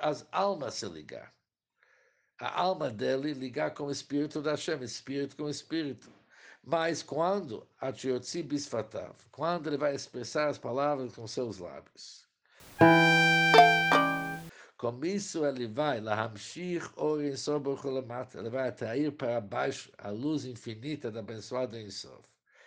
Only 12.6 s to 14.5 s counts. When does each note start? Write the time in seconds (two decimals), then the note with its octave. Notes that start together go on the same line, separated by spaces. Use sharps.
12.81 E3 G5
13.54 A4 F5
13.92 C#3 G#3 D5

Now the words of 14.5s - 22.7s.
com isso ele vai, ele vai atrair para baixo a luz infinita da abençoada Ensof,